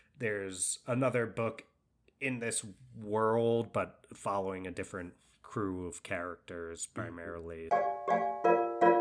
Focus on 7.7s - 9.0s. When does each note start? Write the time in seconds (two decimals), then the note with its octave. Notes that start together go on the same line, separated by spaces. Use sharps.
7.71 G4 D5 F5 G#5
8.08 G4 D5 F5 G#5
8.44 F4 A#4 D5 F5
8.81 F4 A#4 D5 F5